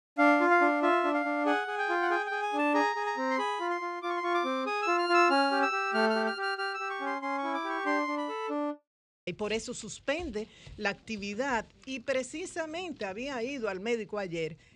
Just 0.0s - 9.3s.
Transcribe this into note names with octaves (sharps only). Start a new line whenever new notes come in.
D4 F5
F4
F5
D4
F4 E5
D4
F5
D4
G#4 F#5
G#4
G5
F4
F#5
G#4 G5
G5
G#4
G#5
D4
A5
G#4 A#5
G#4
A#5
C4
C6
G#4 B5
F4
C6
F4
F4 D6
C#6
C6
F4 C#6
D6
C4
G#4 D#6
E6
F4
F6
F4 E6
C#4 F6
G4
E6
G4
A3 F6
F6
G4
F6
G4 F6
G4 F6
E6
G4
C#6
C#4
C6
C#4 C6
C#6
E4
D6
G4
C#6
D4 C6
D4
B5
A4
D4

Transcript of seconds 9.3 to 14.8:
Y por eso suspende la actividad. Y precisamente había ido al médico ayer